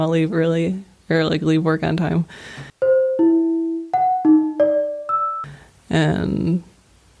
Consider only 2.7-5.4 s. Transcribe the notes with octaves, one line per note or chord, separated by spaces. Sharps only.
C5
E4
F#5
D#4
D5
E6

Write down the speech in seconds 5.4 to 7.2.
and